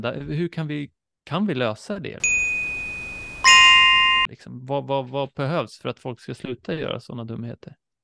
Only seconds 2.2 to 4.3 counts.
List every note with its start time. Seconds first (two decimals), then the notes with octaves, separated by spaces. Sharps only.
2.24 D#7
3.44 C6 A#6 C7 D#7 F7